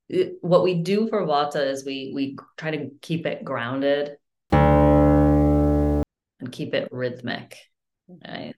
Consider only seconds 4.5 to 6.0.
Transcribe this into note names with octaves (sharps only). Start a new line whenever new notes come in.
D2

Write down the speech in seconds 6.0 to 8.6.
and keep it rhythmic. Right.